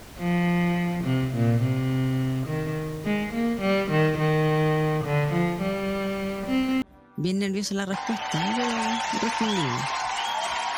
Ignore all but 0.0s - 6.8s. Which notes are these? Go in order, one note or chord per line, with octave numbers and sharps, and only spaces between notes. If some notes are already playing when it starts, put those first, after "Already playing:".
F3
C3
A#2
C3
D#3
G#3
A#3
G3
D#3
D#3
D3
F3
G3
C4